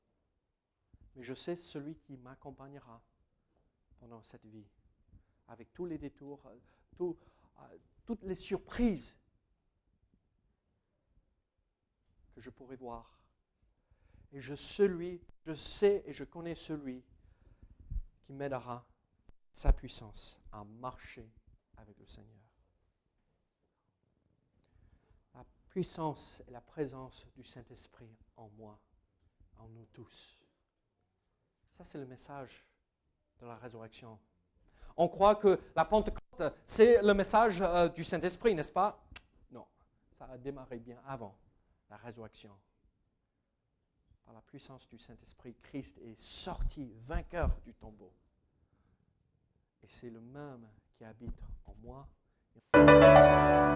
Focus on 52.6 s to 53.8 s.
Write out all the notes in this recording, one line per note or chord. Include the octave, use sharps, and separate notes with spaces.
D2 D3 B4 D5
B4 D5
C#5 E5
D5 F#5